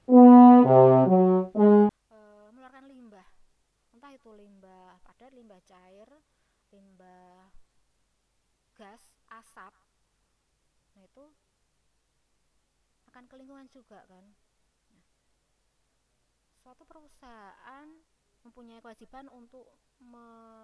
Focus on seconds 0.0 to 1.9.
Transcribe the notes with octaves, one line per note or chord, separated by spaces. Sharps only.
B3
C3
F#3
G#3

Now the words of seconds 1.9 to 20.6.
uh, mengeluarkan limbah, entah itu limbah padat, limbah cair, limbah gas, asap. Nah itu akan ke lingkungan juga kan. Nah, suatu perusahaan mempunyai kewajiban untuk